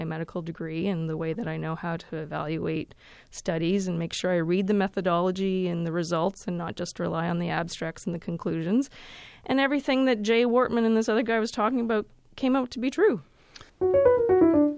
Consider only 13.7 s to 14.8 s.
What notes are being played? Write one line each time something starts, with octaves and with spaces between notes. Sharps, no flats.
F#4
C#5
B4
A#4
F#4
E4
D4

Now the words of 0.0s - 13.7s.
medical degree and the way that I know how to evaluate studies and make sure I read the methodology and the results and not just rely on the abstracts and the conclusions. And everything that Jay Wortman and this other guy was talking about came out to be true.